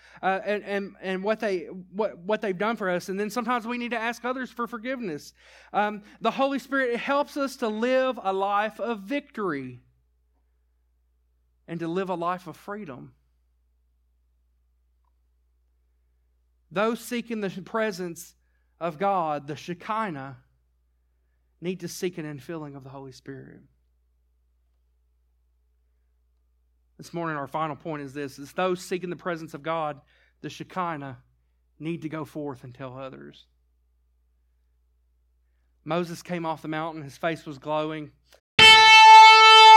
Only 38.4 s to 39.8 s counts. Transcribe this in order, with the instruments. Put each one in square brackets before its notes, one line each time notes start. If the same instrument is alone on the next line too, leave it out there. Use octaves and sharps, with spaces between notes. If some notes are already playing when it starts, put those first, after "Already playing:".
[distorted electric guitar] A4